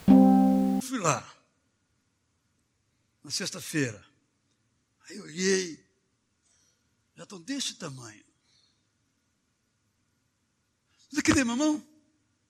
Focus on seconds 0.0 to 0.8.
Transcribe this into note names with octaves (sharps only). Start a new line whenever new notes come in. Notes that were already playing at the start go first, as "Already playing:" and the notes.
G3 C4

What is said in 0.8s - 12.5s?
fui lá, na sexta-feira. Aí eu olhei, já estão deste tamanho. Você quer mamão?